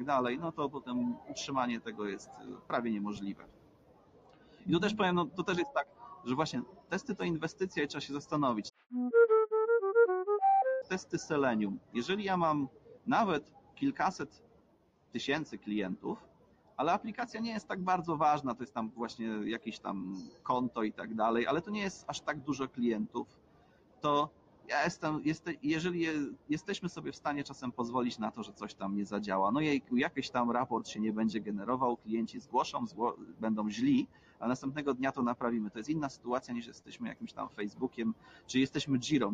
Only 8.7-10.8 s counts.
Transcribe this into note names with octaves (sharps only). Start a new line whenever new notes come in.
B3
A#4
A4
A4
A#4
G4
A#4
F#4
G#4
G5
C5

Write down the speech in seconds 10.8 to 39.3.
Testy Selenium. Jeżeli ja mam nawet kilkaset tysięcy klientów, ale aplikacja nie jest tak bardzo ważna, to jest tam właśnie jakieś tam konto i tak dalej, ale to nie jest aż tak dużo klientów, to ja jestem, jest, jeżeli jesteśmy sobie w stanie czasem pozwolić na to, że coś tam nie zadziała, no jejku, jakiś tam raport się nie będzie generował, klienci zgłoszą, zgło będą źli, a następnego dnia to naprawimy. To jest inna sytuacja niż jesteśmy jakimś tam Facebookiem, czy jesteśmy Jirą.